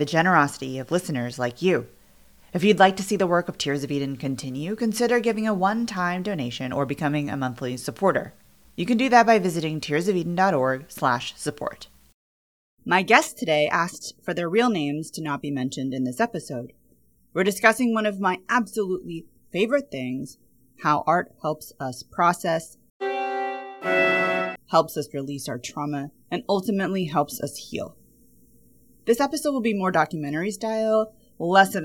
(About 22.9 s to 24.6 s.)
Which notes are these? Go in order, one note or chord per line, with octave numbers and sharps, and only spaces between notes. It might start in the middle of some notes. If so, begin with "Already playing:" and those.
C4 C#4 G4
F#2 F3 F#3 E5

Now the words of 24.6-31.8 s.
helps us release our trauma, and ultimately helps us heal. This episode will be more documentary style, less of